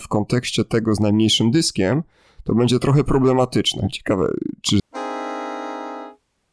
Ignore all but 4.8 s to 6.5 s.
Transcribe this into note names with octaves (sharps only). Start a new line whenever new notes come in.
C4 D4 D#4 G#4 A#4 E5